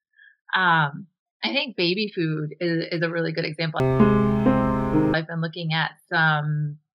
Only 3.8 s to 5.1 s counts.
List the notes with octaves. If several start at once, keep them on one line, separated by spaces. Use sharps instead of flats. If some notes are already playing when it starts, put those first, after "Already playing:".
Already playing: C3
G#3
C4
D#3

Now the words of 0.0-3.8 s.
Um, I think baby food is, is a really good example.